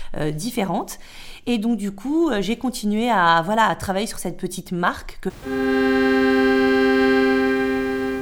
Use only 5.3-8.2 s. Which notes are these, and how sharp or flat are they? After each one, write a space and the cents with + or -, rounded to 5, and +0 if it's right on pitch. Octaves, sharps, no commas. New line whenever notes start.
C4 +5 G4 +25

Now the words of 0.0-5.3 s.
différentes. Et donc du coup, j'ai continué à voilà à travailler sur cette petite marque que